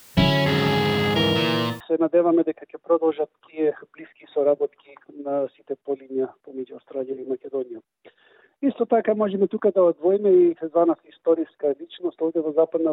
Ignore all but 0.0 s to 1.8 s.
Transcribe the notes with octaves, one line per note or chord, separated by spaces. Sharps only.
F#2 D3 D#3 C#4 E4
F2 G#2 G#4
E3 A#4
A#2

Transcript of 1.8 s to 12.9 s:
се надеваме дека ќе продолжат тие блиски соработки на сите полиња помеѓу Австралија и Македонија. Исто така можеме тука да одвоиме и звана историска личност овде во Западна